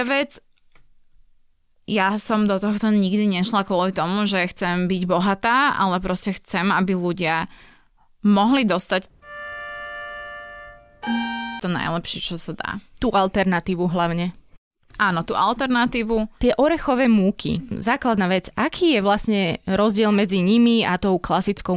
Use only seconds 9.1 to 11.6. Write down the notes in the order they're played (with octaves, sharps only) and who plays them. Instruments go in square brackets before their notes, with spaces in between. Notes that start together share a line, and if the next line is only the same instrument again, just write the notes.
[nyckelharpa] D5 F5
[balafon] A#3 G#5 [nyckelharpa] G5 A#5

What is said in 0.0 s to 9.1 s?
vec, ja som do tohto nikdy nešla kvôli tomu, že chcem byť bohatá, ale proste chcem, aby ľudia mohli dostať